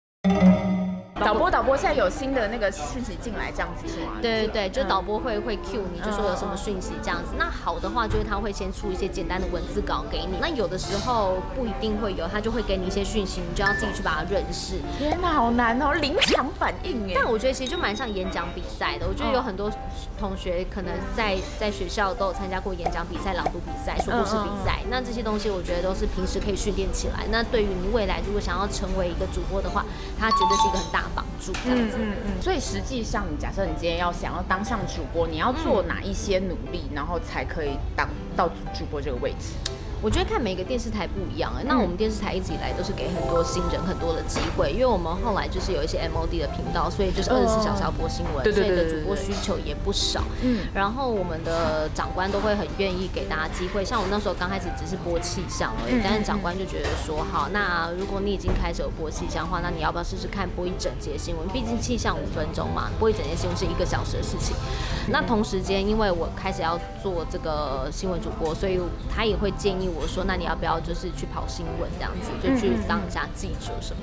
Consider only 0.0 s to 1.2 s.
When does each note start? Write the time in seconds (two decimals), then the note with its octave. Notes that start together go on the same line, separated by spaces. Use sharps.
0.25 G3
0.30 G4
0.35 D#4
0.41 F#3
0.46 D#4